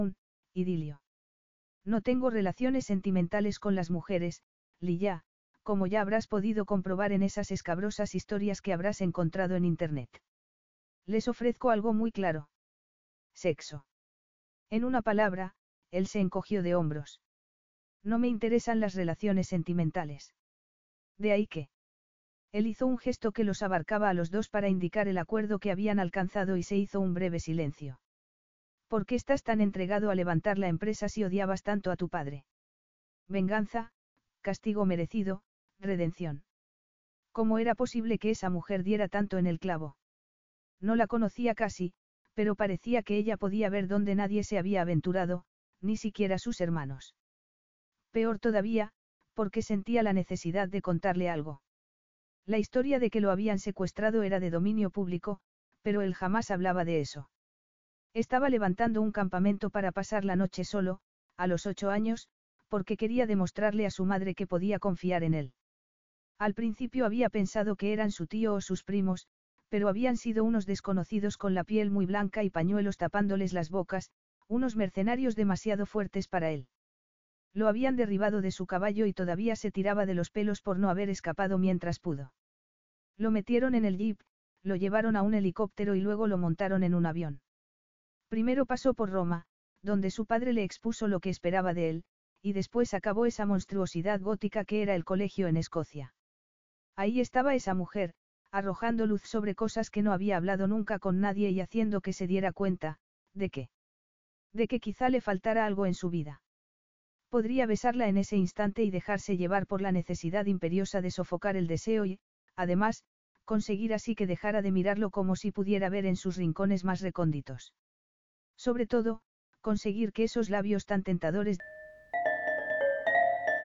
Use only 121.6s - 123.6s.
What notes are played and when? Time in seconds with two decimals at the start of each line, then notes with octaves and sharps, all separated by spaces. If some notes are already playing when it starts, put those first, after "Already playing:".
Already playing: D#5
122.14 F5
122.26 D#5
122.47 D#5
122.58 D5
122.70 D#5
122.81 C#5
123.07 E5
123.15 F5
123.47 D#5